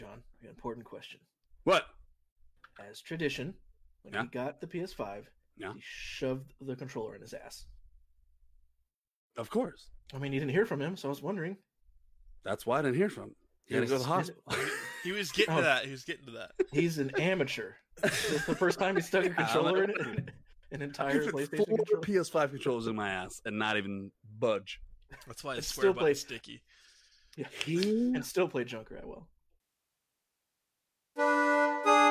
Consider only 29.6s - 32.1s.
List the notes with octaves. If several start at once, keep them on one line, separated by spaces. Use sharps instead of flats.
D4 B4
D4 G#4 D#6